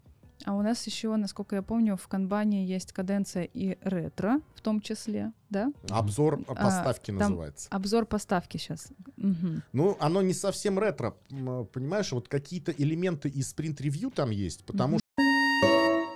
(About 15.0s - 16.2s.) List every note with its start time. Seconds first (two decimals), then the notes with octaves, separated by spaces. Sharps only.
15.18 C#4 A#5
15.62 E4 C#5